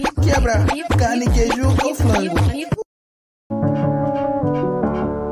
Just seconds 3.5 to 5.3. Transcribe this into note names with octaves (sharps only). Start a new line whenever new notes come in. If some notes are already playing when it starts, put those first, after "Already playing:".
Already playing: A2 C#4
D3
D3
D4
D4
D3 B3
F#3
D2 D3
D2